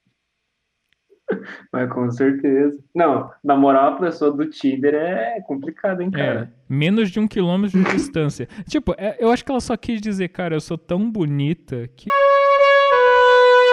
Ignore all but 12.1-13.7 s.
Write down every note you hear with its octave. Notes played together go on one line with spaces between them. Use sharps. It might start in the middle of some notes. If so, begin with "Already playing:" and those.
Already playing: C#5
C#5
B4